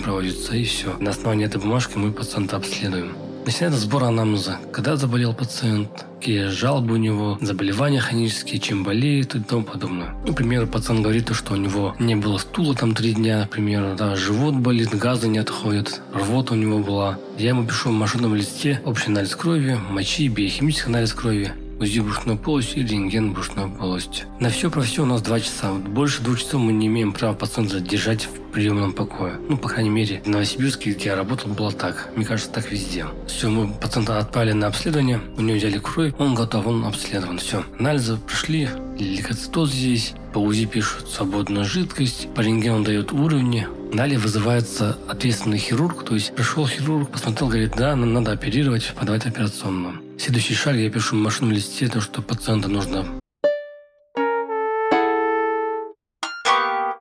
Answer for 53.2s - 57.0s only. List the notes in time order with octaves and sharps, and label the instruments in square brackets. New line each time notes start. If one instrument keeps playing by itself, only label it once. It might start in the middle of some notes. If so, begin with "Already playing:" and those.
[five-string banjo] D5
[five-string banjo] C#4 [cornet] A#4
[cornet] A4
[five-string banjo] E4 G#4 F#5
[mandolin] F6
A#3 B3 G4 C#6